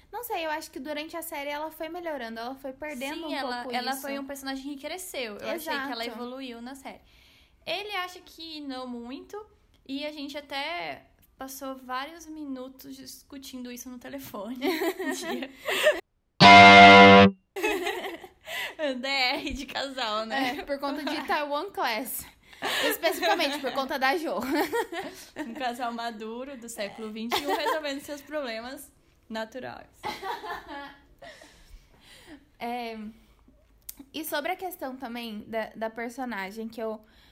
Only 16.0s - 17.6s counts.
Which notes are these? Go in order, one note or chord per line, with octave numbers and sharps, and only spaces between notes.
G3 B4 F5